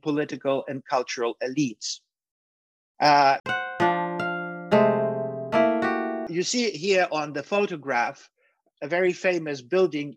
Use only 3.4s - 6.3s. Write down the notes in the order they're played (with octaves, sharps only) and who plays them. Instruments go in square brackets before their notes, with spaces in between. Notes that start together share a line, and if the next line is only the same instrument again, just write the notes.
[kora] C5 F#5
F3 D4
F5
C3 G#3 A3 C5
A3 A#3 E4
F#4 G4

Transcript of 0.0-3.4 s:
political and cultural elites. Uh,